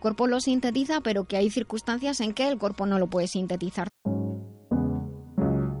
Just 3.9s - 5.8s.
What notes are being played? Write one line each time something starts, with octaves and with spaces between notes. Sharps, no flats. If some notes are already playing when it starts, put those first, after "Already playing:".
G#2 F#3 C#4
E2 C#3 G#3 B3
C#2 C#3 F#3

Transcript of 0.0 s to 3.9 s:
cuerpo lo sintetiza, pero que hay circunstancias en que el cuerpo no lo puede sintetizar